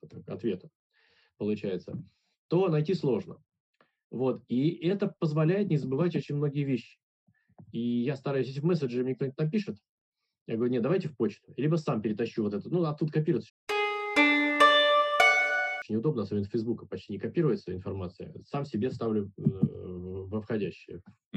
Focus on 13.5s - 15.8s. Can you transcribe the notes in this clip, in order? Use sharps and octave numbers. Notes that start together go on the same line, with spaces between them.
G#4
D4
D5
F#5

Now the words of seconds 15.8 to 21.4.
очень неудобно, особенно в Фейсбуке почти не копируется информация. Сам себе ставлю э, во входящее в